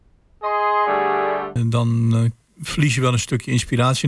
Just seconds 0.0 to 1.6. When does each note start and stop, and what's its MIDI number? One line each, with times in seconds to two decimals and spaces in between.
0.44 1.43 68
0.44 0.84 75
0.44 0.84 84
0.86 1.48 50
0.86 1.48 55
0.86 1.48 57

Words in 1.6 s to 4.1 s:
eh, dan eh, verlies je wel een stukje inspiratie.